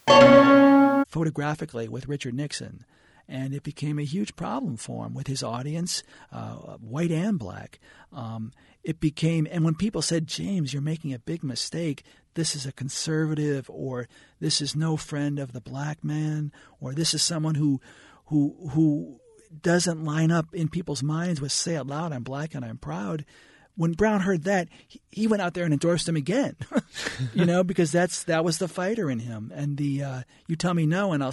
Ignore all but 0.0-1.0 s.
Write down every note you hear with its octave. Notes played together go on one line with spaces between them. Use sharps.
A4 C#5
C#4